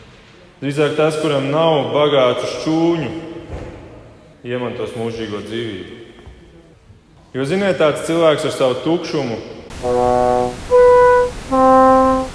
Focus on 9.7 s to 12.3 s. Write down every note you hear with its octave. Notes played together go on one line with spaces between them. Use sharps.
B2
B4
C4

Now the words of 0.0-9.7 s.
Drīzāk tas, kuram nav bagātu šķūņu, iemantos mūžīgo dzīvību. Jo, ziniet, tāds cilvēks ar savu tukšumu,